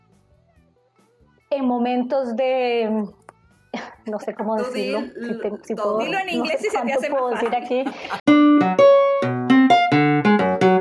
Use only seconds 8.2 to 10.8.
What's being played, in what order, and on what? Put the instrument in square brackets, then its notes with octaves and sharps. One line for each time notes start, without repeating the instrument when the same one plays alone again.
[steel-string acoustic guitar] D4
F#3
C#5
B2
C4
F5
D3
G#3
F#2
F#3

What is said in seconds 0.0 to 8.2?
en momentos de no sé cómo decirlo, si, puedo, dilo en inglés y se te hace puedo decir aquí.